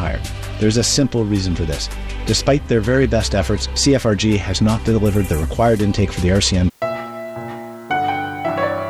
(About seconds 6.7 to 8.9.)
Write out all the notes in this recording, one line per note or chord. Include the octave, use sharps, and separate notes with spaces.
A#2 E5
A#2
G2 D3 F#5
G5
G2 E3 E5
C#5
D5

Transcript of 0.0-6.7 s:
higher. There's a simple reason for this. Despite their very best efforts, CFRG has not delivered the required intake for the RCN